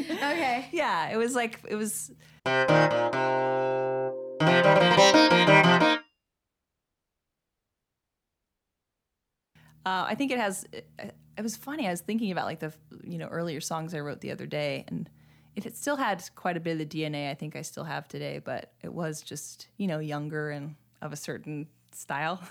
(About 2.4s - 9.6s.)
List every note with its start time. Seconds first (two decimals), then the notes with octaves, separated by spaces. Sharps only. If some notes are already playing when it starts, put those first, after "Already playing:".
2.46 C3
2.68 A#2 D#3
2.91 A#2
3.13 C3
4.40 D#3
4.47 C3 F3
4.63 D#3 G3
4.76 G3
4.80 F3 A#3
4.91 A#3
4.97 G3 C4
5.14 A#3 D#4
5.30 F3 A#3
5.47 D#3 G3
5.63 C3 F3
5.80 A#3 D#4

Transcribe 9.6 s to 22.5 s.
Uh, I think it has. It, it was funny. I was thinking about like the you know earlier songs I wrote the other day, and it had still had quite a bit of the DNA I think I still have today, but it was just you know younger and of a certain style.